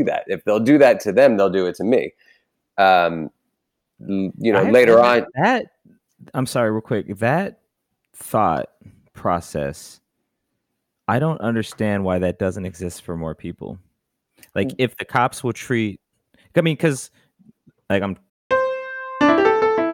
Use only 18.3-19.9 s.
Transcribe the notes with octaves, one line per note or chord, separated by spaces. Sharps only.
C5
D4
E4
G4
A4
A4
E4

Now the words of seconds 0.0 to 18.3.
that. If they'll do that to them, they'll do it to me. Um, you know, later on. That I'm sorry, real quick. That thought process I don't understand why that doesn't exist for more people. Like, if the cops will treat, I mean, because like I'm